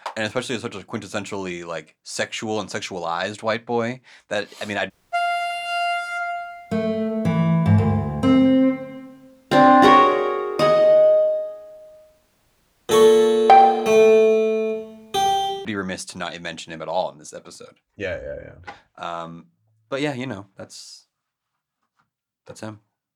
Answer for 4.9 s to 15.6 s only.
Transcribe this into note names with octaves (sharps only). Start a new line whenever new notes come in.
F5
A3
E3
G#2
D2
C4
C4 D4
F#4 G#4 A#4 C#5
D#5 F#5 G#5
A#2 A4 C#6
G5
A3
G4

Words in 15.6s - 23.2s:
be remiss to not mention him at all in this episode. yeah, yeah, yeah. Um, but yeah, you know that's that's him.